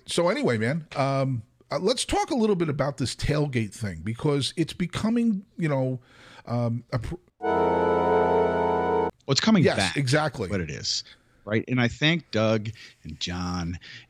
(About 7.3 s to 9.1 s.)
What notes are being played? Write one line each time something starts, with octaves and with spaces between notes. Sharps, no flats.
F2 G#3 E4 A4 A#4 F#5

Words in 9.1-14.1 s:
Well, it's coming yes, back. exactly. What it is, right? And I thank Doug and John